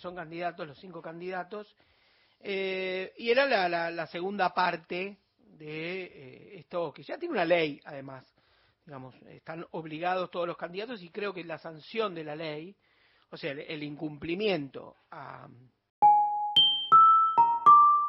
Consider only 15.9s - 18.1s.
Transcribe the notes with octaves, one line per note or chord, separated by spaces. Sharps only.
G#5
G7
E6
A#5
D6